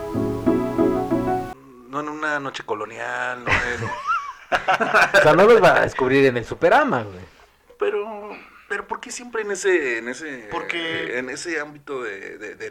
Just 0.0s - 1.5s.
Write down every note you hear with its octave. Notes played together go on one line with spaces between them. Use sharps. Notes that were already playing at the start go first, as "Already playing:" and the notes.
Already playing: E4 G#4
A2 F#3 C#4
B2 F#3 C#4 E4 G#4
B2 F#3 C#4 E4 G#4
F#4
B2 F#3 C#4 E4
F#4